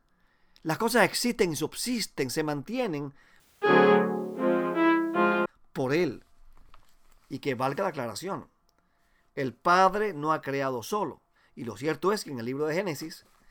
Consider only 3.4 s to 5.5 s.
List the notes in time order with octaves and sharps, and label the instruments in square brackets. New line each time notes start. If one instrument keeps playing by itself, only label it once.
[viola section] D3 F#3 A3 C4 G#4
F3 G#3 C4
E4
F3 G#3 C4 F4